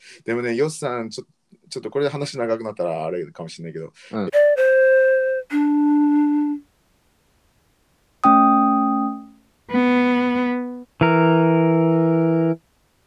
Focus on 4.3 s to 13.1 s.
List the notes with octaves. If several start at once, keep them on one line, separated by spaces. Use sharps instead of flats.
D5
C5
D4
A3 C#4 G5 D#6
B3
E3 A#4